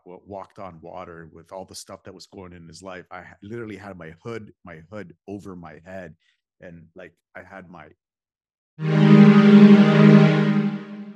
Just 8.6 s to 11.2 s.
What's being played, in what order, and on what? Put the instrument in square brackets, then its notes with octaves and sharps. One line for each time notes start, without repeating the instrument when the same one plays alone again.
[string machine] D#3 G3 G#3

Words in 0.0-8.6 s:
walked on water with all the stuff that was going in his life, I literally had my hood my hood over my head, and like I had my